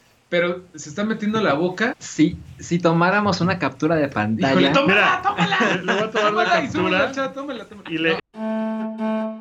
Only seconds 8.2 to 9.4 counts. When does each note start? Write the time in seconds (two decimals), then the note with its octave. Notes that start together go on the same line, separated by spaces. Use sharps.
8.37 A3
8.99 A3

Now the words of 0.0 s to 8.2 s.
pero se está metiendo en la boca. Si, si tomáramos una captura de pantalla. Híjole, tómala, Mira, tómala. le voy a tomar la y captura chat, tómala, tómala. y le, No.